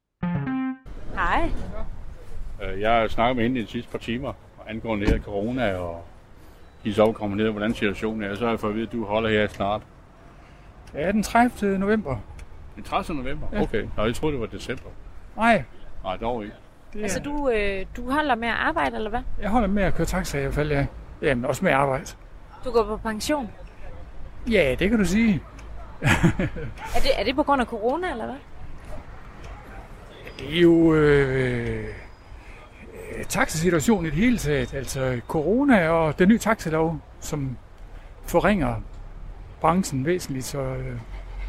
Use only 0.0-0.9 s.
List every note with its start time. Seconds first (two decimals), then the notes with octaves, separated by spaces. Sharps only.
0.23 F3
0.35 C#3
0.46 C4